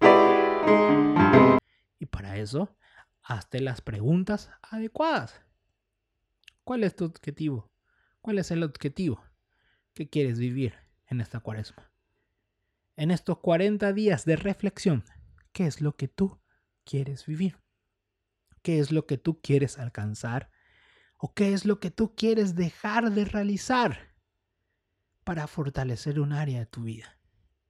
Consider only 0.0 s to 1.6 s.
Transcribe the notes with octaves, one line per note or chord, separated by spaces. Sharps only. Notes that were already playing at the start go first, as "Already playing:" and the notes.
G#3 E4 F#4 G4 B4 D5
G#3 D#4
D3
G2 F3
C3 G#3 B3 C4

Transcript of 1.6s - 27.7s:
Y para eso hazte las preguntas adecuadas. ¿Cuál es tu objetivo? ¿Cuál es el objetivo que quieres vivir en esta cuaresma? En estos 40 días de reflexión, ¿qué es lo que tú quieres vivir? ¿Qué es lo que tú quieres alcanzar? ¿O qué es lo que tú quieres dejar de realizar para fortalecer un área de tu vida?